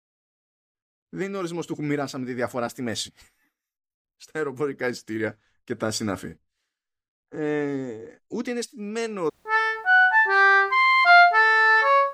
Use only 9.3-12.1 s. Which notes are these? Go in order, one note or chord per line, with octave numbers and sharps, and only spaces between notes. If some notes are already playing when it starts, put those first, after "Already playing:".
A4
F#5
A5
G4
C6
F5
A4
C#5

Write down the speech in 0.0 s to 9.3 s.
Δεν είναι ορισμός του που μοιράσαμε τη διαφορά στη μέση. Στα αεροπορικά εισιτήρια και τα συναφή ε, ούτε είναι στημένο